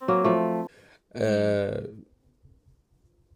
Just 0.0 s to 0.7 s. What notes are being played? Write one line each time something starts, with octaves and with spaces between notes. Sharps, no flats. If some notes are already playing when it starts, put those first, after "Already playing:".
Already playing: C4
F#3 A#3
F3 A3